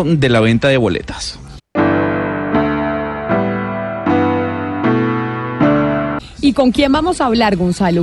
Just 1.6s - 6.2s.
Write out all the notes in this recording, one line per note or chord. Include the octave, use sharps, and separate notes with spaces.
G1 G2 E3 B3 D4
D2 D3 A3
A2 G3 B3
G2 E3 B3
B2 A3 E4
D2 D3 A3 D4